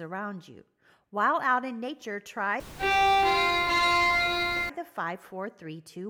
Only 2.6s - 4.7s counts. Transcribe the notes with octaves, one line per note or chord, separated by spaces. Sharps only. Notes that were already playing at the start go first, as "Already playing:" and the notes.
G4
F4
F4
F4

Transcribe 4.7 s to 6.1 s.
the 5 4 3 2